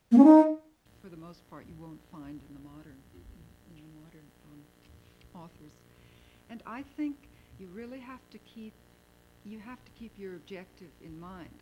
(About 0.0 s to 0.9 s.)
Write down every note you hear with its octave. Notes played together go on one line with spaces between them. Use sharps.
A#3
C#4
D#4